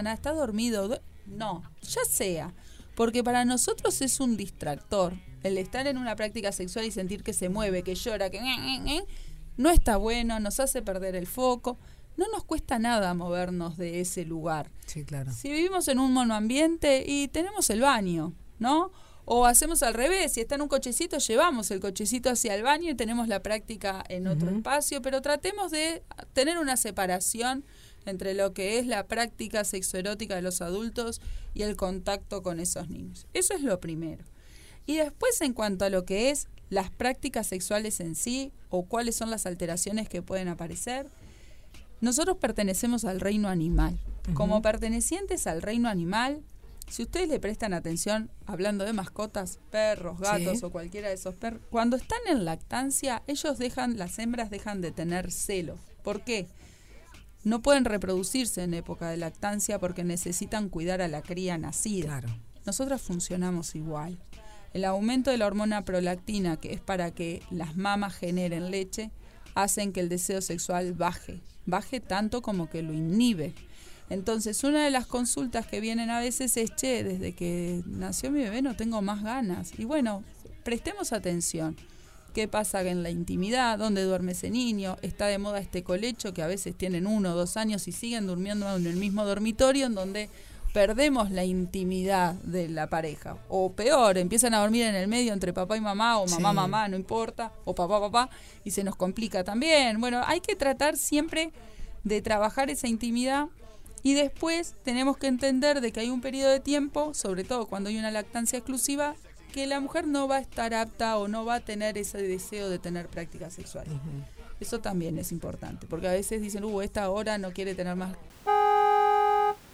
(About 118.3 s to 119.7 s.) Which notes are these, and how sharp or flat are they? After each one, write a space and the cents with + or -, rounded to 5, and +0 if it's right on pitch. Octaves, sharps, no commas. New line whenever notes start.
G#4 +0 G5 +0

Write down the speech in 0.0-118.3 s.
nada, está dormido. du-". No, ya sea. Porque para nosotros es un distractor. El estar en una práctica sexual y sentir que se mueve, que llora, que... No está bueno, nos hace perder el foco. No nos cuesta nada movernos de ese lugar. Sí, claro. Si vivimos en un monoambiente y tenemos el baño, ¿no? O hacemos al revés, si está en un cochecito, llevamos el cochecito hacia el baño y tenemos la práctica en otro espacio, pero tratemos de tener una separación entre lo que es la práctica sexoerótica de los adultos y el contacto con esos niños. Eso es lo primero. Y después en cuanto a lo que es las prácticas sexuales en sí o cuáles son las alteraciones que pueden aparecer, nosotros pertenecemos al reino animal. Como pertenecientes al reino animal, si ustedes le prestan atención, hablando de mascotas, perros, gatos Sí. o cualquiera de esos perros, cuando están en lactancia, ellos dejan, las hembras dejan de tener celos. ¿Por qué? No pueden reproducirse en época de lactancia porque necesitan cuidar a la cría nacida. Nosotras funcionamos igual. El aumento de la hormona prolactina, que es para que las mamas generen leche, hacen que el deseo sexual baje, baje tanto como que lo inhibe. Entonces, una de las consultas que vienen a veces es, che, desde que nació mi bebé no tengo más ganas. Y bueno, prestemos atención. ¿Qué pasa en la intimidad? ¿Dónde duerme ese niño? Está de moda este colecho que a veces tienen uno o dos años y siguen durmiendo en el mismo dormitorio en donde perdemos la intimidad de la pareja. O peor, empiezan a dormir en el medio entre papá y mamá, o mamá, Sí. mamá, no importa, o papá, papá, y se nos complica también. Bueno, hay que tratar siempre de trabajar esa intimidad y después tenemos que entender de que hay un periodo de tiempo, sobre todo cuando hay una lactancia exclusiva, que la mujer no va a estar apta o no va a tener ese deseo de tener prácticas sexuales. Eso también es importante, porque a veces dicen, uh, esta hora no quiere tener más,